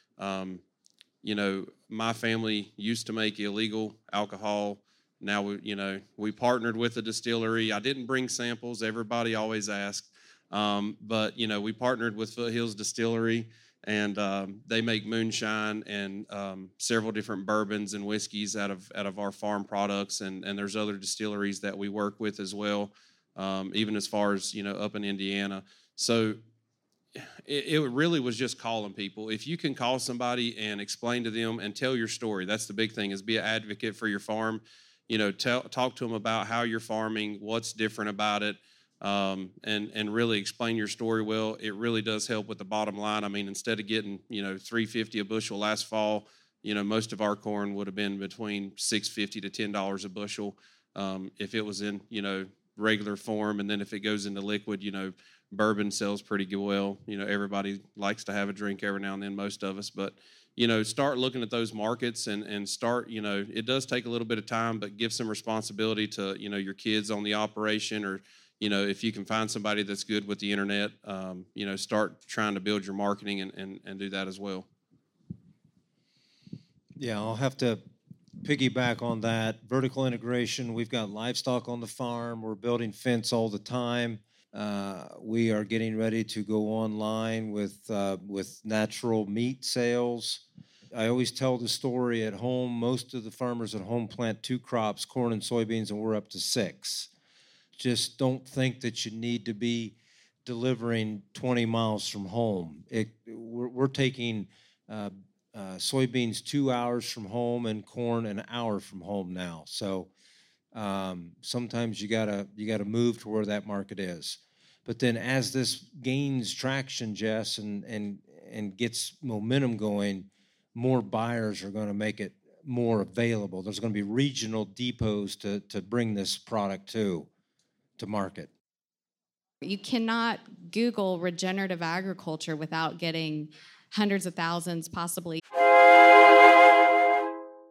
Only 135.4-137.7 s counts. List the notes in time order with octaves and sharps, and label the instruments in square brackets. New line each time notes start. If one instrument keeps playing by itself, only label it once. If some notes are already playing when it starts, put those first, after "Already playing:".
[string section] E4 G#4 C5 [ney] F5